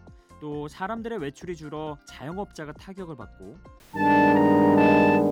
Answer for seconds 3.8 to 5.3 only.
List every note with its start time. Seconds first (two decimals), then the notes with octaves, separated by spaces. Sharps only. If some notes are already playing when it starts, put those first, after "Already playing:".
3.95 G2 D#3 G#3 B3 D4 A5
4.35 A#5
4.76 A5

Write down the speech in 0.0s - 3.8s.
또 사람들의 외출이 줄어 자영업자가 타격을 받고